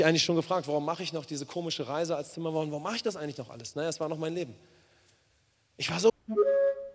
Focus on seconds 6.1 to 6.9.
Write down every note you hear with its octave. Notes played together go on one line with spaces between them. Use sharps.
A3
G#4
C#5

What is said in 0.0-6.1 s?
eigentlich schon gefragt, warum mache ich noch diese komische Reise als Zimmermann? Warum mache ich das eigentlich noch alles? Naja, es war noch mein Leben. Ich war so